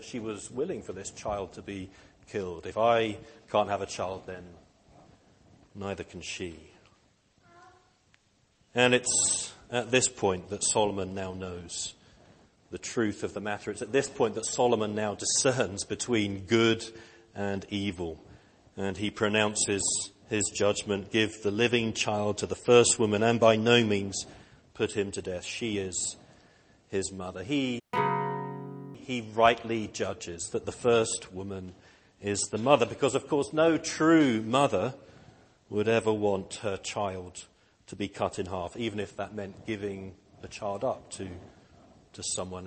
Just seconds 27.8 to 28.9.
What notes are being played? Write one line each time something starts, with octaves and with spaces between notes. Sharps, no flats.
C#3 F#3 B3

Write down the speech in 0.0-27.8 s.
she was willing for this child to be killed. If I can't have a child, then neither can she. And it's at this point that Solomon now knows the truth of the matter. It's at this point that Solomon now discerns between good and evil. And he pronounces his judgment, give the living child to the first woman and by no means put him to death. She is his mother. He,